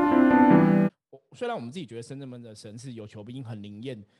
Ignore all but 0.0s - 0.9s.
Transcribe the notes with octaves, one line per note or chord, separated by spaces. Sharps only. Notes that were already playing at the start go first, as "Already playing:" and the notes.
Already playing: D4 F4
C4 E4
B3 D4
E3 G3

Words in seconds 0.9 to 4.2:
我虽然我们自己觉得深圳门的神是有求必应很灵验，